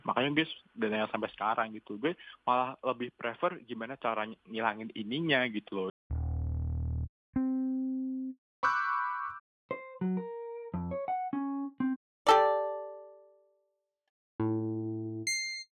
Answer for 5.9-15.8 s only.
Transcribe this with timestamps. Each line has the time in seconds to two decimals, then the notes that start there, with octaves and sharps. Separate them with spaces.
6.11 D#1
7.36 C4
8.63 B5 C#6 D6 E6 F#6 G6
9.71 C5
10.01 F#3
10.17 A#4
10.74 F2
10.91 C#5
11.08 F#5
11.33 C#4
11.80 C4
12.27 G4 A4 D5
14.40 A2
15.27 C7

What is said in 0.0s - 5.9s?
Makanya gue denial sampai sekarang gitu. Gue malah lebih prefer gimana cara ngilangin ininya gitu loh.